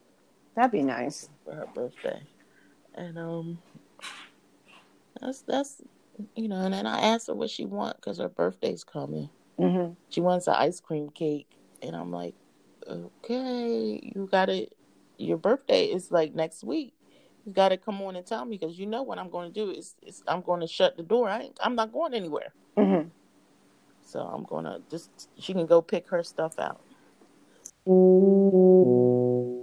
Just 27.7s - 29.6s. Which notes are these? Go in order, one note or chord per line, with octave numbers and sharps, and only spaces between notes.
F#3
G3
F#3
B2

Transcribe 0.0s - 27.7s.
that'd be nice. for her birthday, and um, that's that's you know, and then I asked her what she want because her birthday's coming. hmm She wants an ice cream cake, and I'm like, okay, you got it. Your birthday is like next week. You gotta come on and tell me because you know what I'm going to do is, is I'm going to shut the door. I ain't, I'm not going anywhere. hmm So I'm gonna just she can go pick her stuff out,